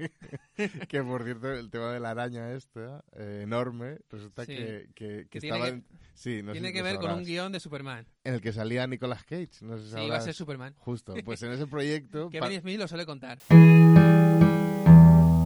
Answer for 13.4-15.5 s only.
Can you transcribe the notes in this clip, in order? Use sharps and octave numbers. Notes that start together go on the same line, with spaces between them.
E3 G#4
G3
G3
E2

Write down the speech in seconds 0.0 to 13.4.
que, que, por cierto, el tema de la araña esta, eh, enorme, resulta Sí. que, que, que estaba... que- sí, no sé Tiene si que ver con un guion de Superman. En el que salía Nicolas Cage, no sé si Sí, iba a ser Superman. Justo, pues en ese proyecto Kevin Smith lo suele contar.